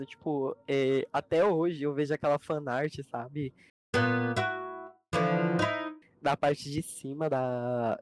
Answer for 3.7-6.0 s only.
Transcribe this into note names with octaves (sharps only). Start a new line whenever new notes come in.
A#2 B3
E4 F#4
D3 E3 F3
D#4 E4